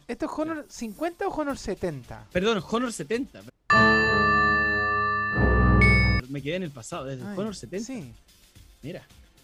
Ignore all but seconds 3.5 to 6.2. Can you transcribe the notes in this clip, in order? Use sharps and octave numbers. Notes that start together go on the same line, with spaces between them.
D2 A2 A3 D6 A6
G#2
B1 G#2
C#7